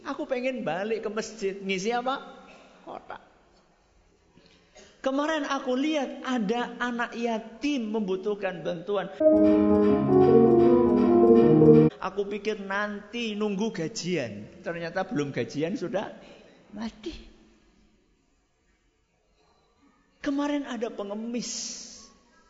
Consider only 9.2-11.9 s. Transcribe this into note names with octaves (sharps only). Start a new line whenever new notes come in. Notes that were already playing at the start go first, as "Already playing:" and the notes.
Already playing: D#4
G#3
G#3
G#3
C#3
F#4
A#3
F4
B3
G#3
F4
A#3
D#3
A#3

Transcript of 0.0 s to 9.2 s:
Aku pengen balik ke masjid. Ngisi apa? Kotak. Kemarin aku lihat ada anak yatim membutuhkan bantuan.